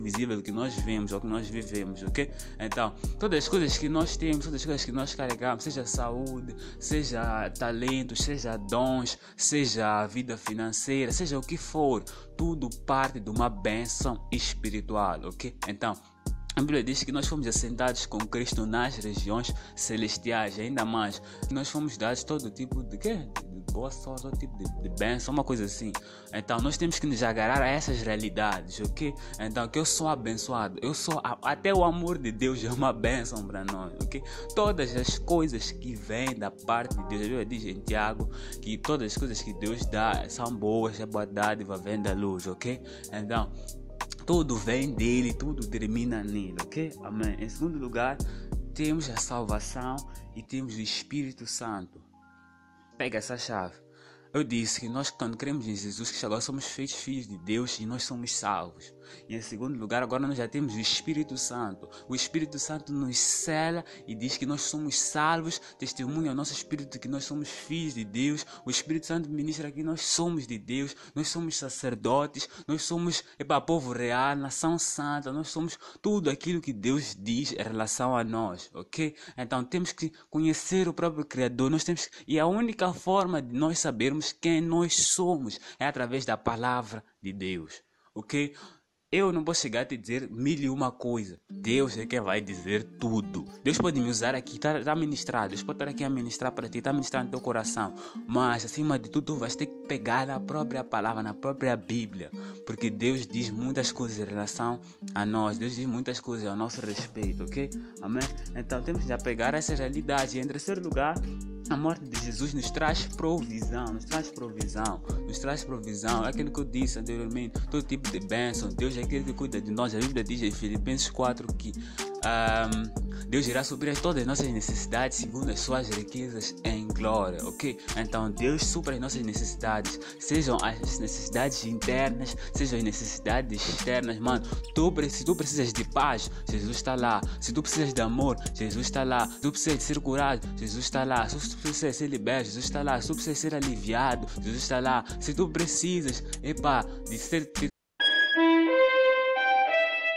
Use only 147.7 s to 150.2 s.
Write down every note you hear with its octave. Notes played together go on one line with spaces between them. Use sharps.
G#6
E4
C5
G5
E5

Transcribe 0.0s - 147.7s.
visível que nós vemos ou que nós vivemos, ok? Então, todas as coisas que nós temos, todas as coisas que nós carregamos, seja saúde, seja talentos, seja dons, seja vida financeira, seja o que for, tudo parte de uma bênção espiritual, ok? Então, a Bíblia diz que nós fomos assentados com Cristo nas regiões celestiais, ainda mais. Nós fomos dados todo tipo de quê? De boa sorte, todo tipo de, de bênção, uma coisa assim. Então nós temos que nos agarrar a essas realidades, ok? Então que eu sou abençoado, eu sou até o amor de Deus é uma bênção para nós, ok? Todas as coisas que vêm da parte de Deus, a Bíblia diz em Tiago que todas as coisas que Deus dá são boas, é boa dádiva, vem da luz, ok? Então tudo vem dele, tudo termina nele, ok? Amém. Em segundo lugar, temos a salvação e temos o Espírito Santo. Pega essa chave. Eu disse que nós, quando cremos em Jesus, que agora somos feitos filhos de Deus e nós somos salvos. E em segundo lugar, agora nós já temos o Espírito Santo. O Espírito Santo nos cela e diz que nós somos salvos, testemunha ao nosso espírito que nós somos filhos de Deus. O Espírito Santo ministra que nós somos de Deus, nós somos sacerdotes, nós somos epa, povo real, nação santa, nós somos tudo aquilo que Deus diz em relação a nós, ok? Então temos que conhecer o próprio Criador, nós temos e a única forma de nós sabermos quem nós somos é através da palavra de Deus. Ok? Eu não posso chegar a te dizer mil e uma coisa. Deus é quem vai dizer tudo. Deus pode me usar aqui, está tá a ministrar. Deus pode estar aqui a ministrar para ti, está no teu coração. Mas, acima de tudo, tu vais ter que pegar na própria palavra, na própria Bíblia. Porque Deus diz muitas coisas em relação a nós. Deus diz muitas coisas a nosso respeito, ok? Amém? Então, temos que pegar essa realidade. Em terceiro lugar, a morte de Jesus nos traz provisão, nos traz provisão, nos traz provisão. É aquilo que eu disse anteriormente, todo tipo de bênção. Deus é aquele que cuida de nós. A Bíblia diz em Filipenses 4 que um, Deus irá suprir todas as nossas necessidades segundo as suas riquezas em glória, ok? Então Deus supra as nossas necessidades, sejam as necessidades internas, sejam as necessidades externas, mano. Tu, se tu precisas de paz, Jesus está lá. Se tu precisas de amor, Jesus está lá. Se tu precisas de ser curado, Jesus está lá. Se tu precisas ser liberto, Jesus está lá. Se tu precisas ser aliviado, Jesus está lá. Se tu precisas, epa, de ser,